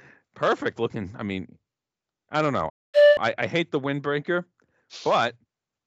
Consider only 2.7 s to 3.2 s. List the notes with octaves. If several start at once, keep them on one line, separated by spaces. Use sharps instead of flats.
D5